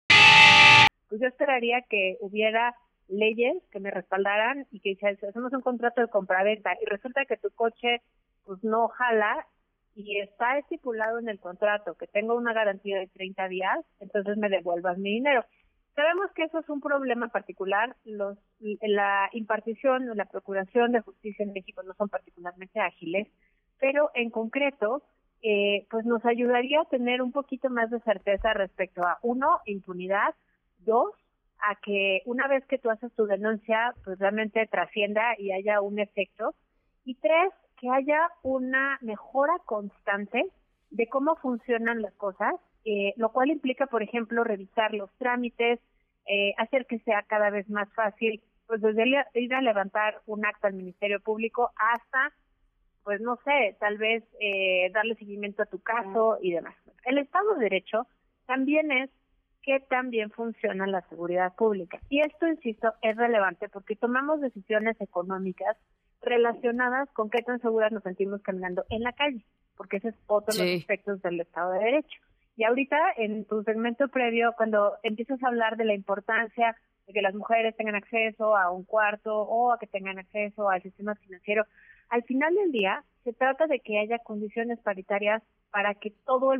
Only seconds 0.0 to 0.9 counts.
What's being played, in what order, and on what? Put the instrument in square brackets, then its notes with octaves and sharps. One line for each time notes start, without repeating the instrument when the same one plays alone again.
[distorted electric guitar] D4 G#4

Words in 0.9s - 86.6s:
pues yo esperaría que hubiera leyes que me respaldaran y que si hacemos un contrato de compraventa y resulta que tu coche pues no jala y está estipulado en el contrato que tengo una garantía de 30 días, entonces me devuelvas mi dinero. Sabemos que eso es un problema particular. Los, la impartición o la procuración de justicia en México no son particularmente ágiles, pero en concreto, eh, pues nos ayudaría a tener un poquito más de certeza respecto a, uno, impunidad, dos, a que una vez que tú haces tu denuncia, pues realmente trascienda y haya un efecto, y tres, que haya una mejora constante de cómo funcionan las cosas, eh, lo cual implica, por ejemplo, revisar los trámites, eh, hacer que sea cada vez más fácil, pues desde ir a levantar un acta al Ministerio Público hasta, pues no sé, tal vez eh, darle seguimiento a tu caso y demás. El Estado de Derecho también es que también funciona la seguridad pública. Y esto, insisto, es relevante porque tomamos decisiones económicas relacionadas con qué tan seguras nos sentimos caminando en la calle, porque ese es otro de los aspectos del Estado de Derecho. Y ahorita, en tu segmento previo, cuando empiezas a hablar de la importancia de que las mujeres tengan acceso a un cuarto o a que tengan acceso al sistema financiero, al final del día se trata de que haya condiciones paritarias para que todo el